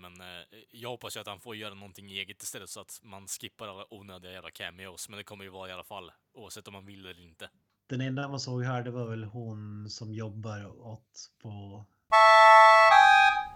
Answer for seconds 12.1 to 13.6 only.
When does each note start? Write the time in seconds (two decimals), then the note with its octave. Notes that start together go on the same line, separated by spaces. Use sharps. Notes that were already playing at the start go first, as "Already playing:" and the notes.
12.12 E5 A5 C#6
12.91 G5 G#5 D#6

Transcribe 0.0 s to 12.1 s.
Men jag hoppas ju att han får göra någonting eget istället så att man skippar alla onödiga jävla cameos. Men det kommer ju vara i alla fall, oavsett om man vill eller inte. Den enda man såg här det var väl hon som jobbar åt, på,